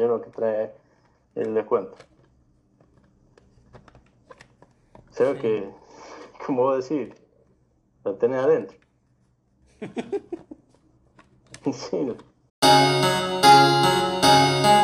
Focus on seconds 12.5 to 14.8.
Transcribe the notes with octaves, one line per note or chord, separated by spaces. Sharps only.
C#3 D#4 F#4
F#3
C#3 F4 G#4
F#3
C#3 D#4 F#4
G#3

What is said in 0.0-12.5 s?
hierba que trae el descuento. O sea que, como vos decís, la tenés adentro. sí,